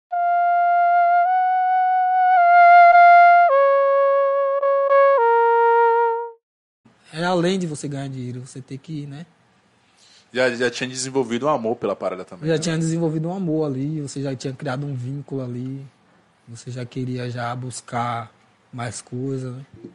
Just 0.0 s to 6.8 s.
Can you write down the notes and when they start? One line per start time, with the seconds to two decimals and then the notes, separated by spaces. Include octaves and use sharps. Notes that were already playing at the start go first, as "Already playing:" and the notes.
0.13 F5
1.25 F#5
2.37 F5
2.93 F5
3.49 C#5
4.61 C#5
4.90 C#5
5.18 A#4